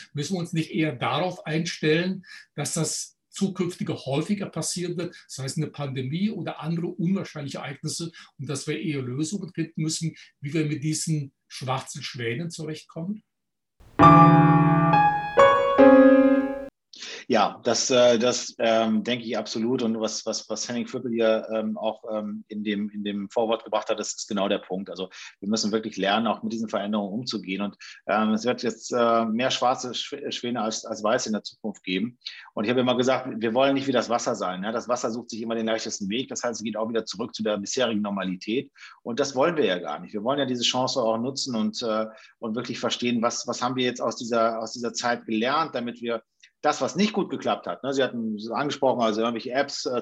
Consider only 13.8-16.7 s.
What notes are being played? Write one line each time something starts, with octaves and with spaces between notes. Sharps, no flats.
D2 E3 D6
G#5
B4 C#5 C#6
C4 C#4 G#4